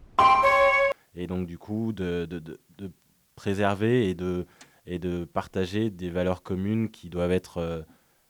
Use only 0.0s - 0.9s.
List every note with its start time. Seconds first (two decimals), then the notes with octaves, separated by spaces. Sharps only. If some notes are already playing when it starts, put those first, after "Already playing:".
0.19 G5 C6
0.43 C#5